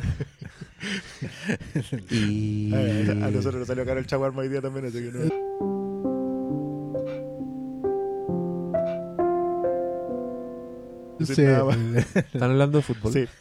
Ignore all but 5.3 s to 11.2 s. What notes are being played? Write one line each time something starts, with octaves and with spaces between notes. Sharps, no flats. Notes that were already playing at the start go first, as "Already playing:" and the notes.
Already playing: G4
G3
C4
D3
C5
C4
G4
F3
E5
F4
C5
B3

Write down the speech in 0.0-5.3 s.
Y... A nosotros nos salió caro el chaguarma hoy día también, así que no voy a